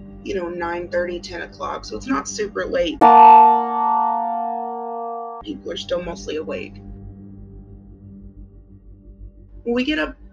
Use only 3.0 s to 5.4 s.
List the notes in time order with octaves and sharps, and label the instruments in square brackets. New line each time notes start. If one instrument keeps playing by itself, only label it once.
[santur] A#3 F#5 A5 A#5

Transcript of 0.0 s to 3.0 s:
you know 9 30 10 o'clock. So it's not super late.